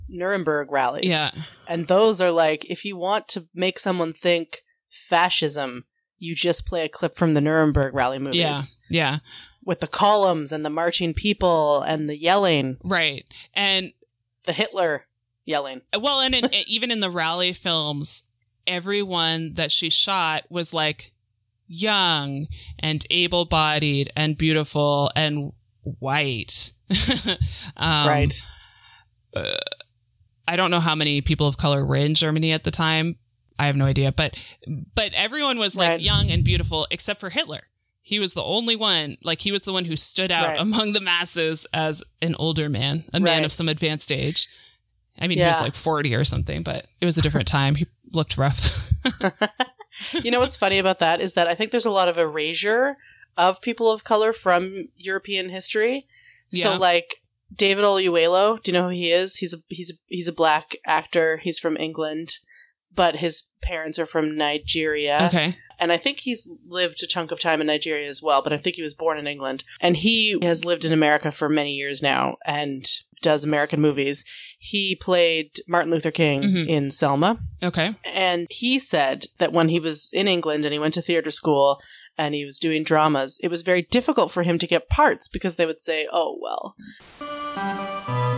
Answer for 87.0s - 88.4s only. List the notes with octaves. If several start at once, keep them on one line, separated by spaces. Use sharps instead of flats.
D4
G3
D5
B2